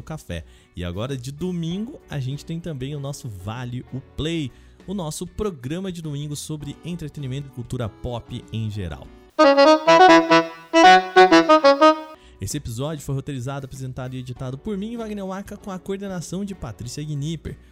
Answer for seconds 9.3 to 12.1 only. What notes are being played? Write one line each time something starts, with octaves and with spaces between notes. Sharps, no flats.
D#4
C#4
C#4
D#4
E3 E4
F#4
E3 E4
E3 E4
E4
F#3 F#4
F#3 F#4
E3 E4
D#4
C#4
D#4